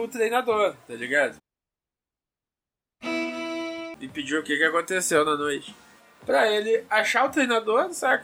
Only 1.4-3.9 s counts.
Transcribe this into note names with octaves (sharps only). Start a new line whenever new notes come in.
B3 E4
E4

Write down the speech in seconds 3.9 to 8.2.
E pediu o que, que aconteceu na noite. Pra ele achar o treinador, sabe?